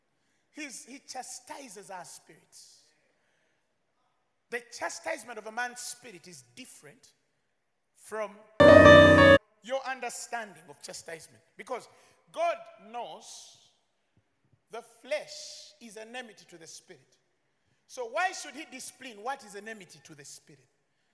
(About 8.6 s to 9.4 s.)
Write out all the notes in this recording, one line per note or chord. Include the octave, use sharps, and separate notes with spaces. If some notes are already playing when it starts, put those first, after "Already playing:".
Already playing: F#2 D#3 F#3 B3 D4 C#5 D5
D#5
D5
C#5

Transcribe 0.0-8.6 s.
He's, he chastises our spirits. The chastisement of a man's spirit is different from